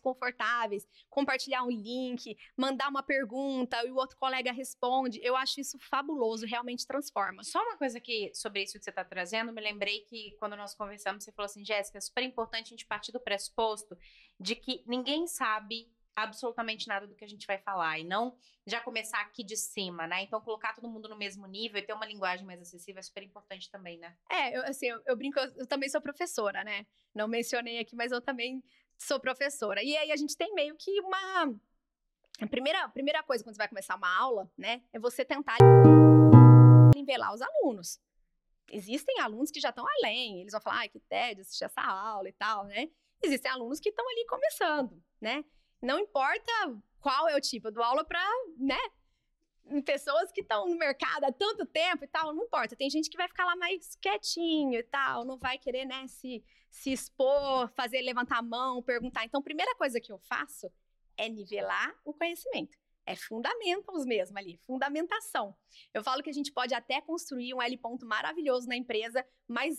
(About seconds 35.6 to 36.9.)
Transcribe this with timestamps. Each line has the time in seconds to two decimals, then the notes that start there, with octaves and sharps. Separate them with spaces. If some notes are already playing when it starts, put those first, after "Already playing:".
Already playing: B2 G4 A#4
35.84 D#4
36.32 B2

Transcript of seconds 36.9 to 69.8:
nivelar os alunos. Existem alunos que já estão além, eles vão falar, ai, que tédio assistir essa aula e tal, né? Existem alunos que estão ali começando, né? Não importa qual é o tipo, eu dou aula para, né? Pessoas que estão no mercado há tanto tempo e tal, não importa. Tem gente que vai ficar lá mais quietinho e tal, não vai querer, né, se, se expor, fazer, levantar a mão, perguntar. Então, a primeira coisa que eu faço é nivelar o conhecimento é fundamentals mesmo ali, fundamentação. Eu falo que a gente pode até construir um L ponto maravilhoso na empresa, mas